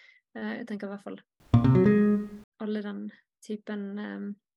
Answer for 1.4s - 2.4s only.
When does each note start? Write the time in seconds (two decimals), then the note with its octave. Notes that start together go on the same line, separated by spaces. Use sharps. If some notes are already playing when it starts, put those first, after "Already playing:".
1.54 A#2
1.64 C3
1.75 F#3
1.86 G#3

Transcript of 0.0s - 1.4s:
Uh, jeg tenker i hvert fall